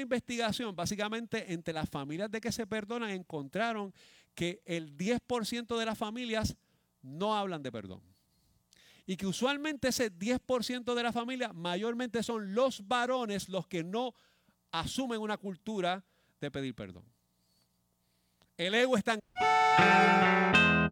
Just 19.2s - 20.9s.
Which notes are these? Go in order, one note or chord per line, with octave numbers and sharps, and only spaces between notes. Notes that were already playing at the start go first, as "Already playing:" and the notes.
A4 F#5
F3 G3
F#3 G3
E2 G#3 C5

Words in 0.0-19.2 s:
investigación, básicamente entre las familias de que se perdonan, encontraron que el 10% de las familias no hablan de perdón. Y que usualmente ese 10% de la familia mayormente son los varones los que no asumen una cultura de pedir perdón. El ego es tan